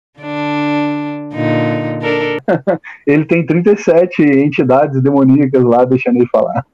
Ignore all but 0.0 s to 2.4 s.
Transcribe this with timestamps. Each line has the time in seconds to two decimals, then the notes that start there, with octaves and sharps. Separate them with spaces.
0.20 D3 D4
1.34 A#2 D3 D#4
2.01 D4 A4 A#4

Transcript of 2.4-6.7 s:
ele tem 37 entidades demoníacas lá deixando ele falar.